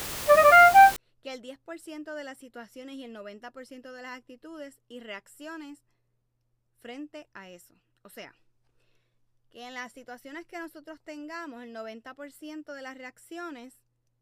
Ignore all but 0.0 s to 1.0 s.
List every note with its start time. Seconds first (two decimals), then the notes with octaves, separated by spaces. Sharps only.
0.28 D5
0.36 D#5
0.43 D5
0.51 F5
0.74 G5